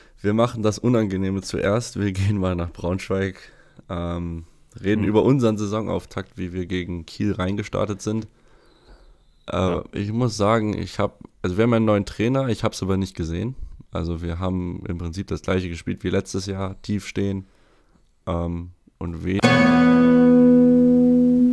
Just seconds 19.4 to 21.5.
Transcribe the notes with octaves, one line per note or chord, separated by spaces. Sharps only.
E2 B3 C#5